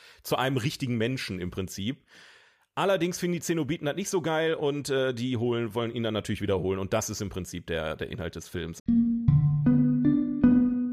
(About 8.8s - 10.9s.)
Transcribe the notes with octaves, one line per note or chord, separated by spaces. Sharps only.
A#3
D3
B3
D4
B3